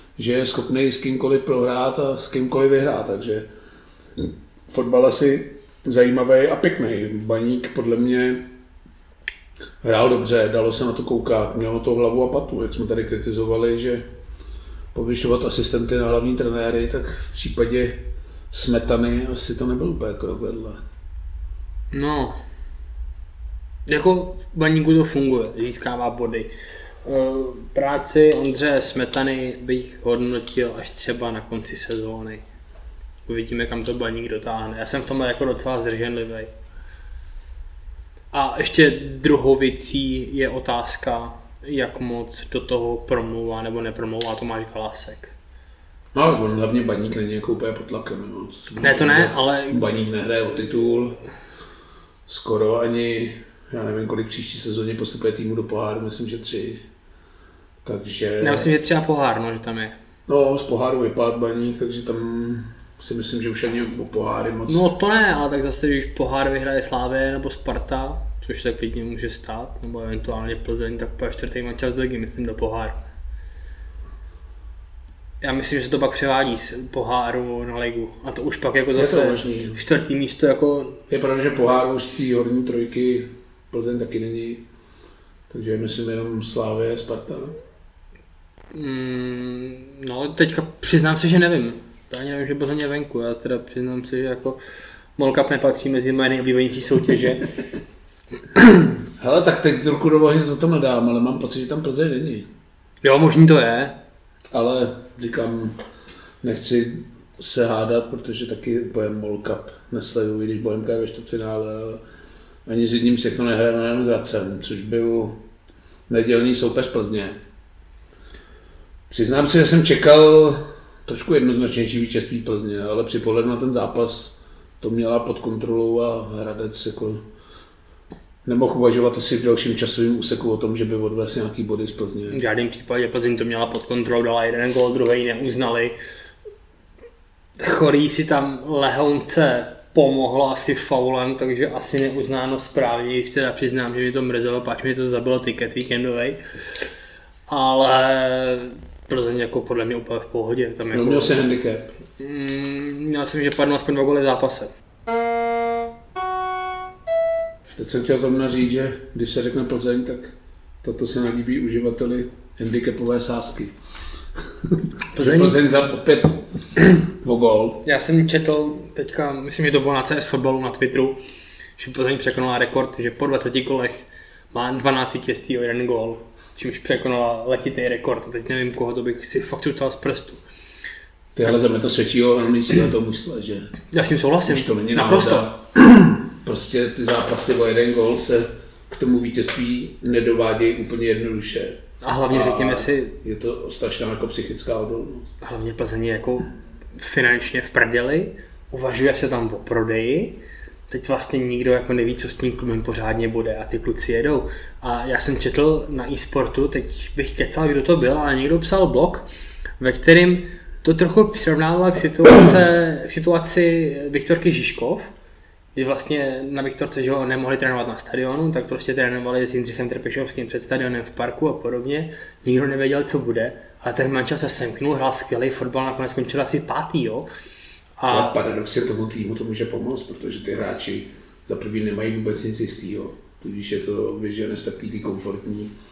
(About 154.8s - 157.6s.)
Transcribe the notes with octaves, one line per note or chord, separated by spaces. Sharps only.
A#3
F#4
E5